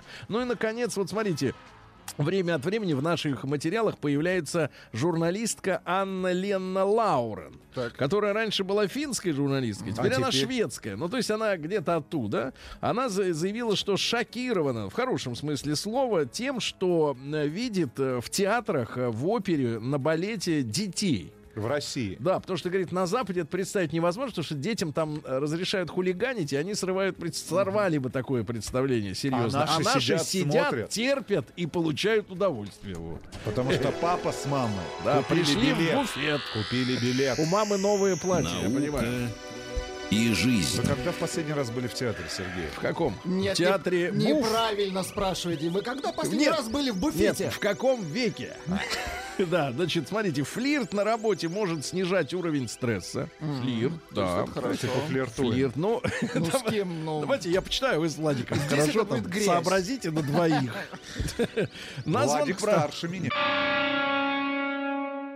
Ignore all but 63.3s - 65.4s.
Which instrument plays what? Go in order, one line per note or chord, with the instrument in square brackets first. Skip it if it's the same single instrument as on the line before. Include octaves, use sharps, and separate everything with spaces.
[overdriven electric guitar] C#4 D5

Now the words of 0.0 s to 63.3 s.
конечно. Ну и, наконец, вот смотрите, Время от времени в наших материалах появляется журналистка Анна Ленна Лаурен, Так. которая раньше была финской журналисткой, теперь А она теперь? шведская. Ну, то есть она где-то оттуда. Она за- заявила, что шокирована, в хорошем смысле слова, тем, что э, видит э, в театрах, э, в опере, на балете детей. В России. Да, потому что, говорит, на Западе это представить невозможно, потому что детям там э, разрешают хулиганить, и они срывают, сорвали бы такое представление, серьезно. А наши сидят, смотрят. терпят и получают удовольствие. Вот. Потому что папа с мамой Да, пришли в билет. буфет. Купили билет. У мамы новое платье, я понимаю. И жизнь. Вы когда в последний раз были в театре, Сергей? В каком? Нет, в театре не- Буф? неправильно спасаете. Вы когда последний Нет. раз были в Нет, буфете? в каком веке? Да, значит, смотрите, флирт на работе может снижать уровень стресса. Флирт, да. Хорошо. Типа. Флирт, ну, Ну, с кем? Ну, Давайте я почитаю, вы с Владиком Здесь хорошо там грязь. сообразите на двоих. Владик старше меня.